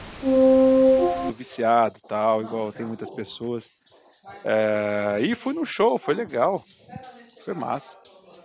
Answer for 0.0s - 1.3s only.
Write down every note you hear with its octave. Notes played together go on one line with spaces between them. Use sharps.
C4
F4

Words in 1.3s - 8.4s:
viciado, tal, igual tem muitas pessoas. É, e fui no show, foi legal. Foi massa.